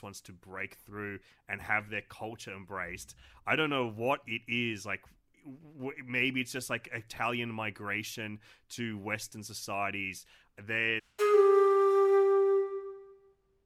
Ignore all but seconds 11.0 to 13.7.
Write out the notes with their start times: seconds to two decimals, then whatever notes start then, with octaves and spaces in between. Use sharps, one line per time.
11.19 G#4
11.34 G4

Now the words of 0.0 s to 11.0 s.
ones to break through and have their culture embraced. I don't know what it is, like w- maybe it's just like Italian migration to Western societies. They're